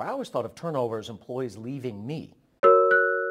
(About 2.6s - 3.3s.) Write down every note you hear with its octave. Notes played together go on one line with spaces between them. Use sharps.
F#4 A#4 C#5 E6
F#6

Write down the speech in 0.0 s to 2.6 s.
I always thought of turnover as employees leaving me.